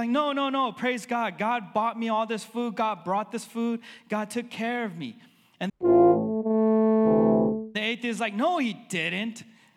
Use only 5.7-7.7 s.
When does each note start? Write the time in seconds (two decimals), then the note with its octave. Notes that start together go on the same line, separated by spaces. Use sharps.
5.82 A1 A2 E3 F4
6.13 A3
6.44 A3
7.04 D2 C3 E3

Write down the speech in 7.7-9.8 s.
the atheist is like, no, he didn't.